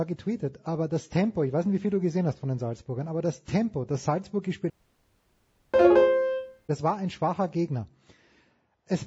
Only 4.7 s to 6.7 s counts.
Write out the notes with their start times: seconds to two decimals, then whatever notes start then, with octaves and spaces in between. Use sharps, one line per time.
5.74 C5
5.79 F4
5.85 C#5
5.90 G#4
5.95 C5